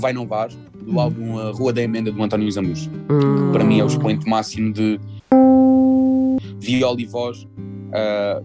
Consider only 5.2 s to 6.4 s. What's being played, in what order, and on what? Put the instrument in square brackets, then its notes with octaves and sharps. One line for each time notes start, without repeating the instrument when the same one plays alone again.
[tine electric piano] C4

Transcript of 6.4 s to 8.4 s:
viola e voz ah,